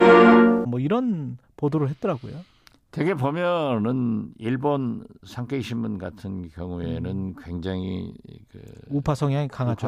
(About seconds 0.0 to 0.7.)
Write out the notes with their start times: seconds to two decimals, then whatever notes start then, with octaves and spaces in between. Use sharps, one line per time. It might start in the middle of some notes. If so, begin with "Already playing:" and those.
Already playing: F#3 A#3 D4 F4 A#4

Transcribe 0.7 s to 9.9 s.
뭐 이런 보도를 했더라고요. 되게 보면은 일본 상케이 신문 같은 경우에는 음. 굉장히 그 우파 성향이 강하죠.